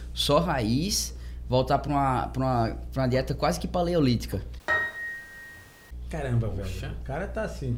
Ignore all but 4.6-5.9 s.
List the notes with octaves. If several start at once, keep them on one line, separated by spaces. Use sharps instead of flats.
A#6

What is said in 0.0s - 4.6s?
Só raiz, voltar pra uma, pra uma, pra uma dieta quase que paleolítica.